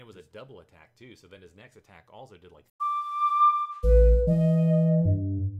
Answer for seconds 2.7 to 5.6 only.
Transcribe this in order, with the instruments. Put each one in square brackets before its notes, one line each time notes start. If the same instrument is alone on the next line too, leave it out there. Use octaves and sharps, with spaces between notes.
[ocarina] D6
[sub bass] A1 [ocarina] B4
[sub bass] E3 [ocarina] D#5
[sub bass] G2